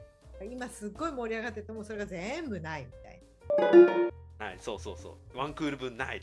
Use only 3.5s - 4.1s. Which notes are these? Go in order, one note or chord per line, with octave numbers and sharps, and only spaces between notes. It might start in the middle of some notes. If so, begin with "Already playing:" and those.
Already playing: D5
G#4 B4
F4
A#4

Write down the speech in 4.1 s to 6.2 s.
はいそうそうそうワンクール分ない。